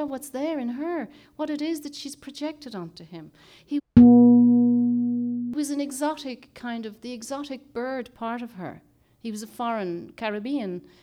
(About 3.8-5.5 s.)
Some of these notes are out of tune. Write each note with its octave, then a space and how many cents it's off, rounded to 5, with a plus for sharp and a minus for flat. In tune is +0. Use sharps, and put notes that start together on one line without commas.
B3 -40